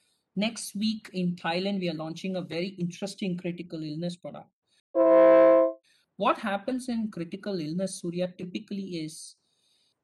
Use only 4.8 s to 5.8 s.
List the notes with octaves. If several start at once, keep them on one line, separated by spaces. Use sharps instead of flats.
E4 C5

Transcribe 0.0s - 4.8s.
Next week in Thailand, we are launching a very interesting critical illness product.